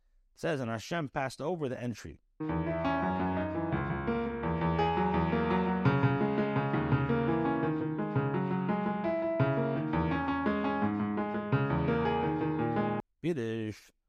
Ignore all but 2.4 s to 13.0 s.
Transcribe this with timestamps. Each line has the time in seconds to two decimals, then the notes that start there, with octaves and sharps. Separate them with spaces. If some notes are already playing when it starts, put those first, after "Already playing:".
Already playing: D#3
2.49 E2
2.66 E4
2.84 C#4
3.02 F#2
3.20 F#2
3.37 D#4
3.55 E3
3.72 C#2
3.90 C#2
4.07 A#3
4.26 A#3
4.43 E2
4.61 E2
4.79 G#4
4.97 F#3
5.14 E2
5.32 A#3
5.50 F#3
5.67 F#3
5.85 C#3
6.03 C#3
6.21 G#3
6.38 G#3
6.56 C#3
6.73 D#2
6.92 C#3
7.09 A#3
7.28 E3
7.45 C#4
7.63 D#3
7.81 D#3
7.98 G#3
8.16 C#3
8.34 F#3
8.51 F#3
8.69 G#3
8.86 G#3
9.04 E4
9.22 E4
9.40 C#3
9.57 A#3
9.75 D#3
9.93 E2
10.11 C#4
10.28 C#4
10.46 G#3
10.64 C#4
10.82 G#2
11.00 G#2
11.17 G#3
11.34 G#3
11.52 C#3
11.70 E2
11.88 A#3
12.05 G#4
12.23 D#3
12.41 D#3
12.59 A#2
12.76 G#3